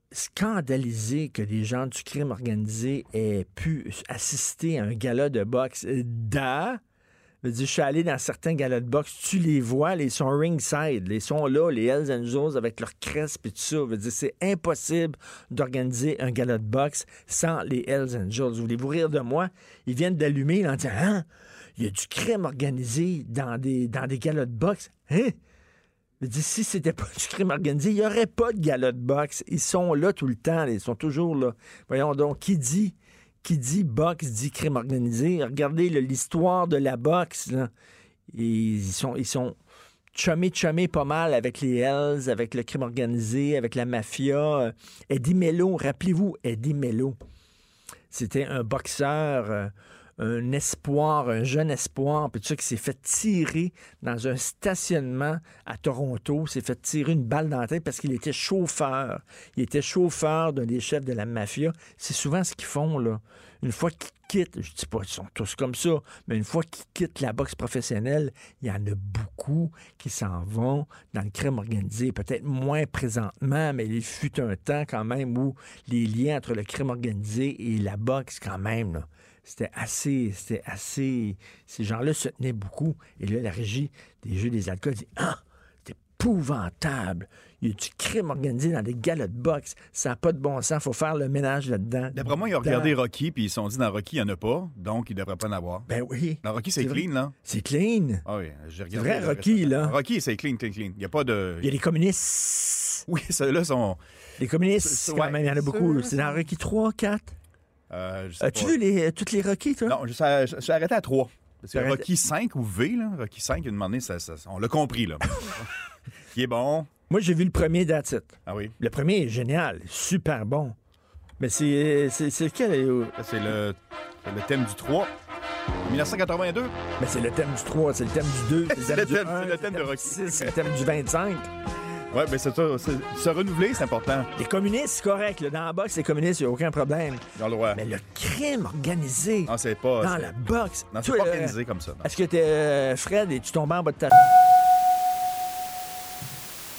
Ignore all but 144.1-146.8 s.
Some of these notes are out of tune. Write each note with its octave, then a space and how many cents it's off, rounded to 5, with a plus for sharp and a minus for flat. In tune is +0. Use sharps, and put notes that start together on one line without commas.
F#5 -15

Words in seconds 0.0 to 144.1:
scandalisés que des gens du crime organisé aient pu assister à un gala de boxe. Da, je je suis allé dans certains galas de boxe, tu les vois, les sont ringside, les sont là, les Hells Angels avec leur crest et tout ça. Je veux c'est impossible d'organiser un gala de boxe sans les Hells Angels. Voulez-vous rire de moi? Ils viennent d'allumer en disant, hein, il y a du crime organisé dans des, dans des galas de boxe? Hein? Je dire, si c'était pas du crime organisé, il n'y aurait pas de gala de boxe. Ils sont là tout le temps, ils sont toujours là. Voyons donc, qui dit, qui dit boxe dit crime organisé? Regardez l'histoire de la boxe. Ils sont, ils sont pas mal avec les Hells, avec le crime organisé, avec la mafia. Euh, Eddie Mello, rappelez-vous, Eddie Mello. C'était un boxeur, euh, un espoir, un jeune espoir, puis tout ça qui s'est fait tirer dans un stationnement à Toronto, s'est fait tirer une balle dans la tête parce qu'il était chauffeur. Il était chauffeur d'un des chefs de la mafia. C'est souvent ce qu'ils font, là. Une fois qu'ils quittent, je dis pas qu'ils sont tous comme ça, mais une fois qu'ils quittent la boxe professionnelle, il y en a beaucoup qui s'en vont dans le crime organisé. Peut-être moins présentement, mais il fut un temps quand même où les liens entre le crime organisé et la boxe, quand même, là, c'était assez, c'était assez. Ces gens-là se tenaient beaucoup. Et là, la régie des jeux des alcools dit Ah, c'est épouvantable. Il y a du crime organisé dans des galas de boxe. Ça n'a pas de bon sens. faut faire le ménage là-dedans. D'après moi, ils ont regardé Rocky, puis ils se sont dit, dans Rocky, il n'y en a pas, donc il ne devrait pas en avoir. Ben oui. Dans Rocky, c'est clean, là. C'est clean. Ah oui, j'ai regardé. vrai, Rocky, là. Rocky, c'est clean, clean, clean. Il n'y a pas de. Il y a les communistes. Oui, ceux-là sont. Les communistes, quand même, il y en a beaucoup. C'est dans Rocky 3, 4. Euh, As-tu vu les, euh, toutes les Rocky, toi? Non, je, ça- je- je suis arrêté à 3. C'est Rocky 5 ou V, là. Rocky 5, une moment ça, ça- on l'a compris, là. Qui est bon. Moi, j'ai vu le premier That's It. Ah oui? Le premier est génial, super bon. Mais c'est c'est c'est lequel? euh, c'est le, le thème du 3. 1982. Mais c'est le thème du 3, c'est le thème du 2, C'est le thème- c'est le thème de Rocky. 6, c'est le thème du 25. Ouais, mais c'est ça. Se renouveler, c'est important. Les communistes, c'est correct. là. Dans la boxe, les communistes, il n'y a aucun problème. Dans le droit. Mais le crime organisé Non, c'est pas. dans la boxe. Non, c'est pas euh, organisé comme ça. Est-ce que t'es euh, Fred et tu tombes en bas de ta